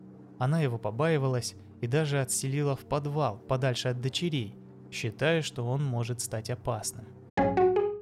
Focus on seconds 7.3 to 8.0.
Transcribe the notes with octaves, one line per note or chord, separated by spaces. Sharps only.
A#1 G#2 F#3 C#4 G#4
F#4
G#4